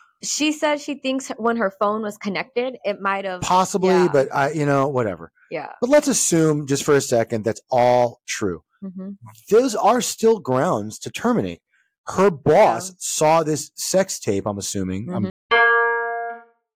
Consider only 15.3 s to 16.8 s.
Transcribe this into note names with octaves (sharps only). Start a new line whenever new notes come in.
A#3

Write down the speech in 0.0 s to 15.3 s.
She said she thinks when her phone was connected, it might have. Possibly, Yeah. but I, you know, whatever. Yeah. But let's assume just for a second that's all true. hmm Those are still grounds to terminate. Her boss Yeah. saw this sex tape, I'm assuming. I'm Mhm.